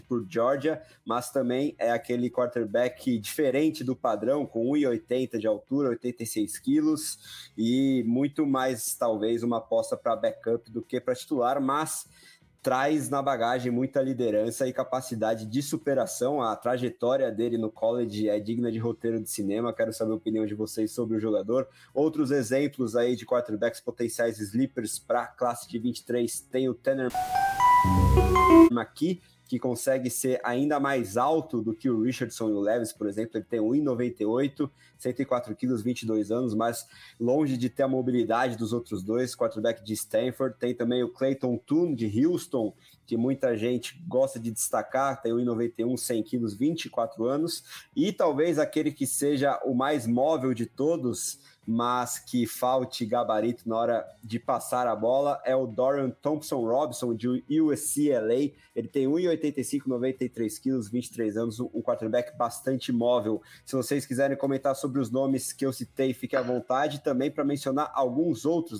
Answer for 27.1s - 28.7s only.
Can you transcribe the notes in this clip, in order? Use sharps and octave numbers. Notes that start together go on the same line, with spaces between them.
F#5
G5
B5
F#2
C2
F#4
C6
E4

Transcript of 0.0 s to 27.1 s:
por Georgia, mas também é aquele quarterback diferente do padrão, com 1,80 de altura, 86 quilos e muito mais talvez uma aposta para backup do que para titular, mas traz na bagagem muita liderança e capacidade de superação. A trajetória dele no college é digna de roteiro de cinema. Quero saber a opinião de vocês sobre o jogador. Outros exemplos aí de quarterbacks potenciais sleepers para a classe de 23 tem o Tanner